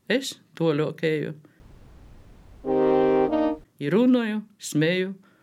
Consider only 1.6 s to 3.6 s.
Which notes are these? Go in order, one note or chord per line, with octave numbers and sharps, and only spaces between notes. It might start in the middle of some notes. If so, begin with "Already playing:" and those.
D#3 C4 G4
A#3 D4 D#4